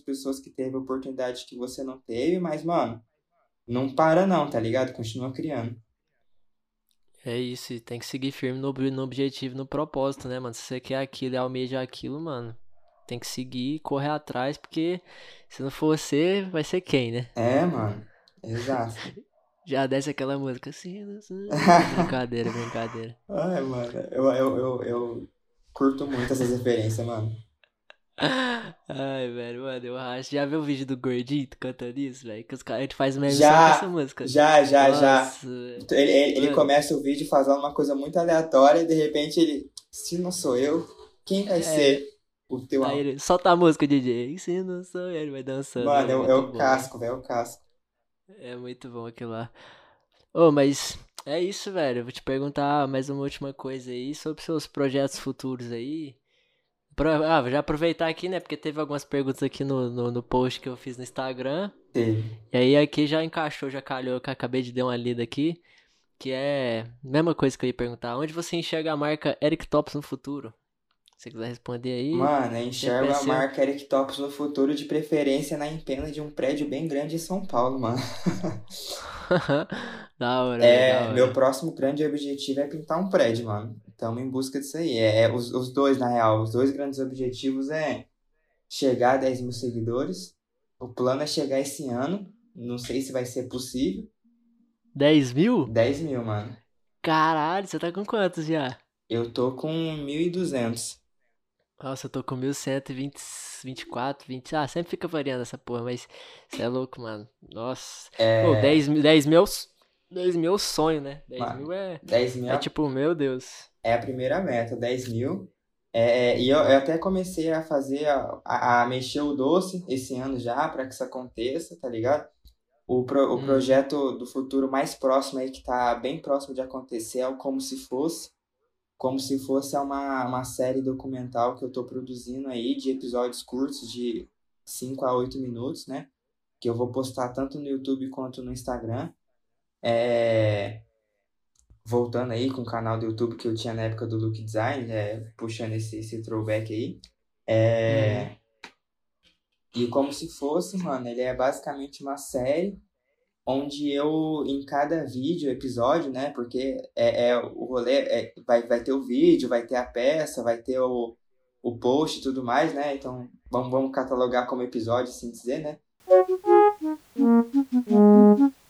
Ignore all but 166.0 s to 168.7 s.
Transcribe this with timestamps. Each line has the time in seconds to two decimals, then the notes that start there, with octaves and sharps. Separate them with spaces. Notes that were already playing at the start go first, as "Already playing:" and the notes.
166.09 F#4 C#5
166.28 F#4
166.46 F4 G#4
166.81 D#4
167.17 A#3 C#4
167.53 C#4
167.72 B3
167.89 G#3 A#3
168.13 B3
168.37 C#4